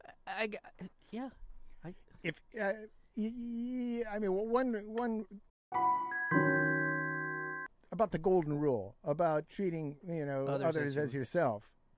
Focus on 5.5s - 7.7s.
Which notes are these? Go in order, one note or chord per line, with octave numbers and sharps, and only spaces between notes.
F#5 B5
G#6
D#3 F#3 C#4 C6 G6 B6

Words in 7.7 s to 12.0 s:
about the golden rule about treating you know Others others, as as, you- yourself.